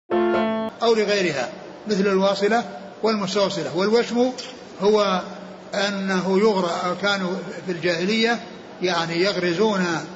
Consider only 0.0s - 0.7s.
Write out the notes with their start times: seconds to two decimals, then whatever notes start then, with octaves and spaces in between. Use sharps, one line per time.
0.11 A3 F4
0.34 A3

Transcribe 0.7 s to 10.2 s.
أو لغيرها. مثل الواصلة والمستوصلة. والوشم هو أنه يغرى كانوا في الجاهلية يعني يغرزون